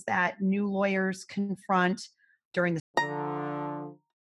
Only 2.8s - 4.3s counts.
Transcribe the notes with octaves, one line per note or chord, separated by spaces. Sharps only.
D3 F3 A#5